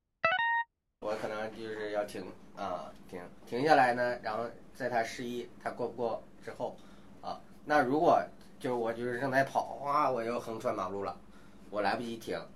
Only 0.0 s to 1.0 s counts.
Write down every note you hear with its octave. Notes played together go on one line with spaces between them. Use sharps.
E5
F#5
A#5